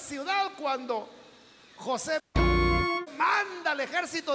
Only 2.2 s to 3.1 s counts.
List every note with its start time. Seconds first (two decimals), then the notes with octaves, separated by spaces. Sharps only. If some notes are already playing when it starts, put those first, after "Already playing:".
2.36 A#1 F2 D3 F#3 F4 C#6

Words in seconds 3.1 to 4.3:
manda al ejército